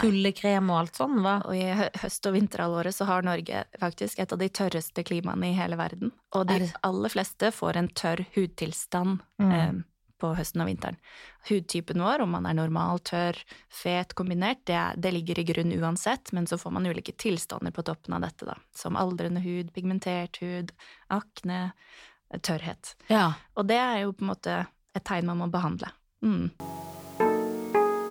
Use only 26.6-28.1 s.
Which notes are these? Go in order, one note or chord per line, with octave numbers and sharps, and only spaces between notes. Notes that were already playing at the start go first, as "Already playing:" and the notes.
Already playing: F#2 C#3 E3
F#3 A#3 D#4 A4
G#4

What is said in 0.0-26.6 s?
Kuldekrem og alt sånn, hva? Og i høst- og vinterhalvåret så har Norge faktisk et av de tørreste klimaene i hele verden. Og de Er aller fleste får en tørr hudtilstand Mm. eh, på høsten og vinteren. Hudtypen vår, om man er normal, tørr, fet, kombinert, det, det ligger i grunn uansett, men så får man ulike tilstander på toppen av dette, da. Som aldrende hud, pigmentert hud, akne, tørrhet. Ja. Og det er jo på en måte et tegn man må behandle. Mm.